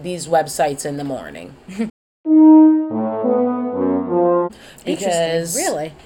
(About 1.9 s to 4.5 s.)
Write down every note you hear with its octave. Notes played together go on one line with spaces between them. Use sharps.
D#4
A2
B3
F#2
F3